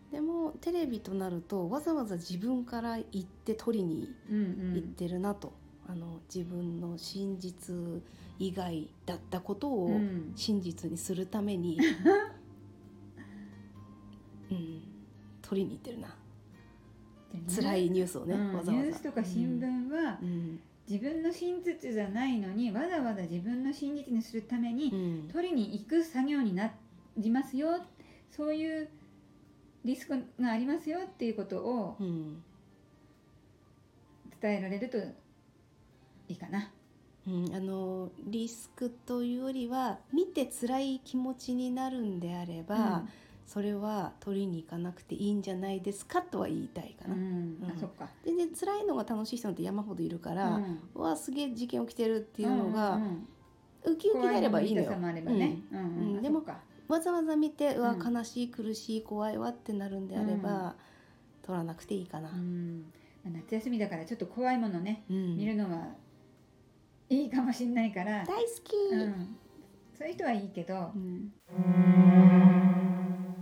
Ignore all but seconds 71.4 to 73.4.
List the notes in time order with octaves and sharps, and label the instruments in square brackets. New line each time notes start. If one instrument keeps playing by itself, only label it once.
[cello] F3 F#3